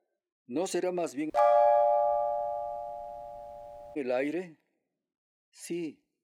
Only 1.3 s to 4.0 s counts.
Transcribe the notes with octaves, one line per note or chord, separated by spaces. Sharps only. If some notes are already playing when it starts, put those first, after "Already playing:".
D5 F5 G#5 D6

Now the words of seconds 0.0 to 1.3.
¿No será más bien